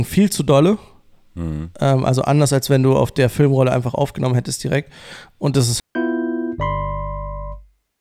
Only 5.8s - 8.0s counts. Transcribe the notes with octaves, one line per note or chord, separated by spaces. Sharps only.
B3 E4 F4 G6
G1 D5 B5 C6